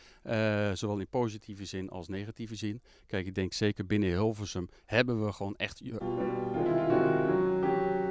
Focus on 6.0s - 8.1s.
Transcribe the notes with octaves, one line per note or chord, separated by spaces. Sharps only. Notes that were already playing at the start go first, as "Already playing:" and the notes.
Already playing: B2 G3 F4
B2 G3
C3 D#3 G#3 F4
E4
F4
C3 D#3 G#3 F#4
C#3 F#3
C#3 F#3 G4